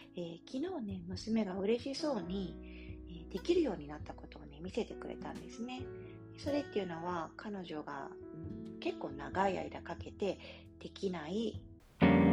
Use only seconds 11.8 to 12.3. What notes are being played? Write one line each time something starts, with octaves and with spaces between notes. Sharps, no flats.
F2 D3 G3 A#3 C#4